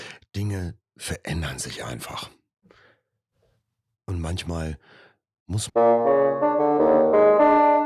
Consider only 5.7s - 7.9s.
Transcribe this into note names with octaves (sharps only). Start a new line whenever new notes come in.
A#2
C#3
D4
D3
D#2
G#3
D4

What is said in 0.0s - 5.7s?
Dinge verändern sich einfach. Und manchmal muss